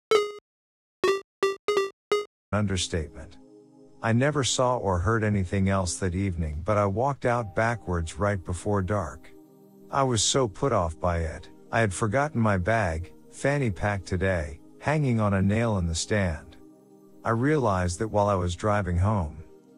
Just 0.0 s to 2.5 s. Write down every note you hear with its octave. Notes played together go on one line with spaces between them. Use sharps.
A4
G#4
F#4
G4
G4
G#4
G4
G#4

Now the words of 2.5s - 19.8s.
understatement. I never saw or heard anything else that evening, but I walked out backwards right before dark. I was so put off by it, I had forgotten my bag, fanny pack today, hanging on a nail in the stand. I realized that while I was driving home.